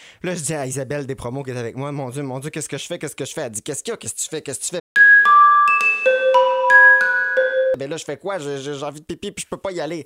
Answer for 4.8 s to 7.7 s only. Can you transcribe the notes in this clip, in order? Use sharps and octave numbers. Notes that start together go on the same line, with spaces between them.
G#6
D6
E7
E7
C5
B5
G#6
F#6
C5